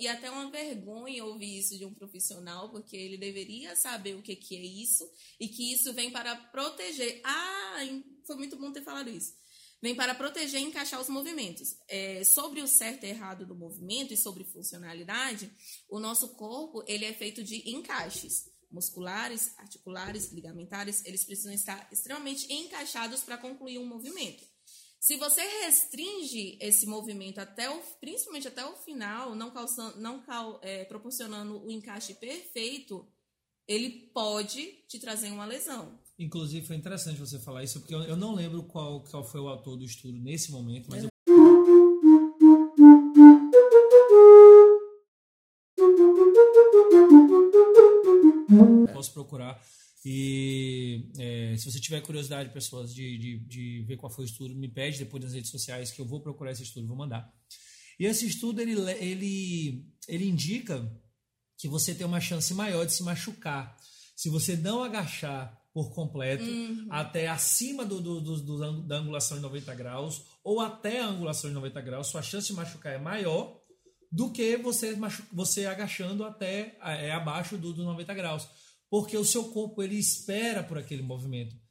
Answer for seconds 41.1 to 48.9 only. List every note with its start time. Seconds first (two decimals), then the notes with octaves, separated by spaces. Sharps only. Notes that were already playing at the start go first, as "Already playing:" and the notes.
41.28 F4
41.38 D#4
41.46 F4
41.65 F4
42.03 D#4
42.41 D#4
42.78 D4
43.16 D4
43.53 B4
43.71 A#4
43.91 B4
44.10 G#4
45.78 F#4
45.97 F4
46.16 F#4
46.35 A#4
46.54 A#4
46.73 G#4
46.91 F4
47.10 D4
47.29 F#4
47.53 G#4
47.75 A#4
47.79 G#4
48.04 F#4
48.22 D#4
48.49 G#3
48.60 A#3